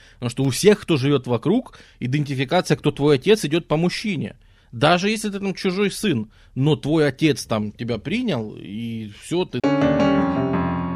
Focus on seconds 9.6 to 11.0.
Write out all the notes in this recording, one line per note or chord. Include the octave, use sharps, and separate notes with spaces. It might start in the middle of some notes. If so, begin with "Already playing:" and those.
D3 C#4
D#2 D4
G3 C#4
F2
C3
F2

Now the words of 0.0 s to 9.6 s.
потому что у всех, кто живет вокруг, идентификация, кто твой отец, идет по мужчине. Даже если ты там чужой сын, но твой отец там тебя принял, и все, ты